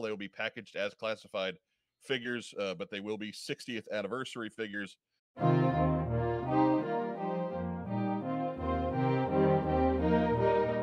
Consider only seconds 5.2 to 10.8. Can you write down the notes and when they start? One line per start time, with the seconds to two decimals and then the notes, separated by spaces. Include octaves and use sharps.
5.39 C3 D#3 C4 F4
5.75 D#2 D#3 C4
6.10 A#2 A#3 F4
6.46 C3 G3 D#4 G4 C5
6.82 D#3 G3 A#3 F4 A#4
7.16 F3 D#4 G4 C5
7.53 F2 F3 A#3
7.87 A#2 G3 D#4 G4
8.24 D#3 C4 F4
8.59 D#2 D#3 C4 F4 C5
8.94 C3 D#3 C4 G4 A#4
9.30 F2 D#3 G3 C4 G4
9.65 D#2 D#3 G3 C4 G4
10.01 F3 A#3 D#4 A#4
10.36 A#2 G3 D#4 A#4